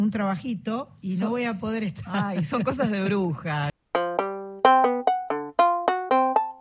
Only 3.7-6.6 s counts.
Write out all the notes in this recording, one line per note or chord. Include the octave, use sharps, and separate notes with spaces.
F3
G3
C4
B3
F#5
D3
F4
F#4
C4
A5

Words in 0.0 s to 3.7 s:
un trabajito y Son- no voy a poder estar. Ay, son cosas de bruja,